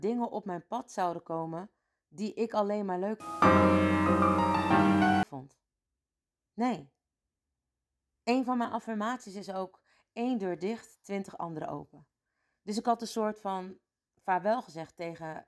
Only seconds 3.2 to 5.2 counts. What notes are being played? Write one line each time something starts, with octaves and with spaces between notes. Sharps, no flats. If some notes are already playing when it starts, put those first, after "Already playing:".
Already playing: D#6
F#2 D#3 G3 C4 D#4 D6
F#2 D#3 G3 C4 D#4 D#6
D6
A#5
A5
G2 D#3 G3 G5
F#5